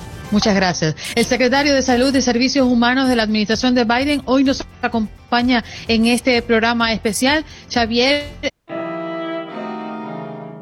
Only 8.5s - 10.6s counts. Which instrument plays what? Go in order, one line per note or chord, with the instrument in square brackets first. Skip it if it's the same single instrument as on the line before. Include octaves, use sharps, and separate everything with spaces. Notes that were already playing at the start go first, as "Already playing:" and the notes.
[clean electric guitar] D#3 G3 A#3 [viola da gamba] F3 [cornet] E4 [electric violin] D#5
[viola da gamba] A3 C4 F#4 [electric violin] D#4 F5 [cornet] D#5
[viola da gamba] C#3 E3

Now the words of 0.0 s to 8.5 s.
Muchas gracias. El secretario de Salud y Servicios Humanos de la Administración de Biden hoy nos acompaña en este programa especial, Javier